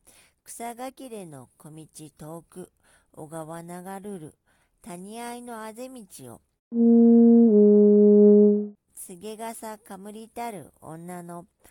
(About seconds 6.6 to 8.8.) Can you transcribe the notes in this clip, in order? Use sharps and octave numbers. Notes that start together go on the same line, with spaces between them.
A#3
G#3